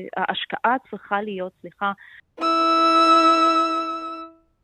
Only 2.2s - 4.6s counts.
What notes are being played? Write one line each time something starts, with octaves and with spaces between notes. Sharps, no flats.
E4 E6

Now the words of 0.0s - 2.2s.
ההשקעה צריכה להיות, סליחה,